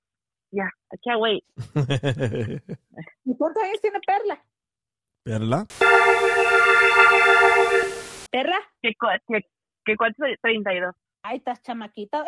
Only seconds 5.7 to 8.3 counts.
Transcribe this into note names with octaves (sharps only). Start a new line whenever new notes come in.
G4 A#4 F5 A5